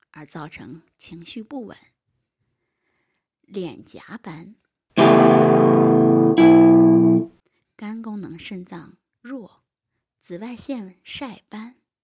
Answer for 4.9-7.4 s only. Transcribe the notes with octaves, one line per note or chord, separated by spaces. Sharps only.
A2 C#3 E3 A3 B3 G4
B1 E4